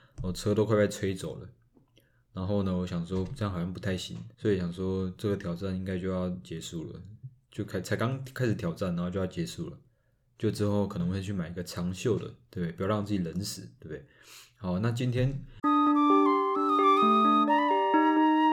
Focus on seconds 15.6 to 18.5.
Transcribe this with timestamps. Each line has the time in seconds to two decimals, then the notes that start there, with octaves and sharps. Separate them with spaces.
15.64 D4 D#6
15.87 D4
15.95 D6
16.10 G4
16.26 C6
16.33 G4
16.55 D4 E6
16.69 D#6
16.79 G4 D6
16.97 D#6
17.02 A3
17.25 D4
17.48 D5 A#5
17.58 B5
17.68 G4 A#5
17.94 D#4
18.16 D#4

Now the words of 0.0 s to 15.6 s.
我车都快被吹走了。然后呢，我想说这样好像不太行，所以想说这个挑战应该就要结束了，就开才刚开始挑战，然后就要结束了，就之后可能会去买一个长袖的，对不？要让自己冷死，对不对？好，那今天